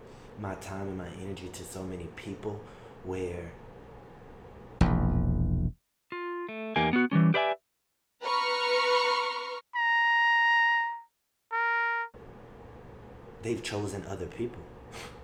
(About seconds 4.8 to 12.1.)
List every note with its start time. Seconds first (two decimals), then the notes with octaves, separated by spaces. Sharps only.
4.81 E1 A#1 E2
6.12 F4
6.49 A3
6.76 E2 A#3 D#4 G4 G#5
6.93 B3 F#4
7.11 E3 F3 G3 C#4
7.34 G4 B4 D5 E5 G5 G#5
8.23 B4 A#5 B5 C#6 F6
9.75 A#5
11.52 A#4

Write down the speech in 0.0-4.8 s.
my time and my energy to so many people where